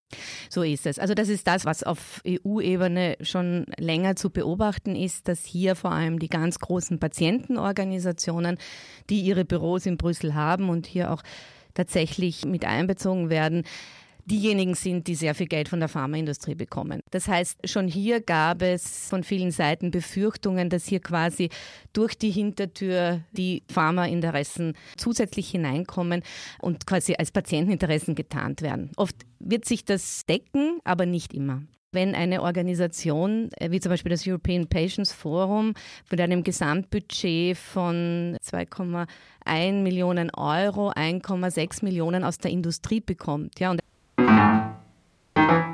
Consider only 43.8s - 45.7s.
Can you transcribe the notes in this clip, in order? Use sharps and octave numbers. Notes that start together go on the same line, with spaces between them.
B2
A2
G#2
A2
D#3
E3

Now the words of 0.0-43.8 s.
So ist es. Also das ist das, was auf EU-Ebene schon länger zu beobachten ist, dass hier vor allem die ganz großen Patientenorganisationen, die ihre Büros in Brüssel haben und hier auch tatsächlich mit einbezogen werden, diejenigen sind, die sehr viel Geld von der Pharmaindustrie bekommen. Das heißt, schon hier gab es von vielen Seiten Befürchtungen, dass hier quasi durch die Hintertür die Pharmainteressen zusätzlich hineinkommen und quasi als Patienteninteressen getarnt werden. Oft wird sich das decken, aber nicht immer. Wenn eine Organisation, äh, wie zum Beispiel das European Patients Forum, mit einem Gesamtbudget von 2,1 Millionen Euro 1,6 Millionen aus der Industrie bekommt, ja, und